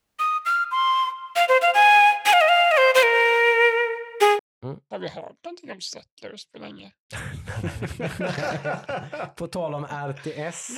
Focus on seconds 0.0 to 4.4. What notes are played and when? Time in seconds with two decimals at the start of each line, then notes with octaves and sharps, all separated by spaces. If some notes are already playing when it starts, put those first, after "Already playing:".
0.19 D#6
0.46 F6
0.71 C6
1.36 F5
1.49 C5
1.62 F5
1.74 G#5
2.26 G#5
2.33 F5
2.41 D#5
2.49 F5
2.71 D#5
2.77 C5
2.95 C5
3.03 A#4
4.21 G#4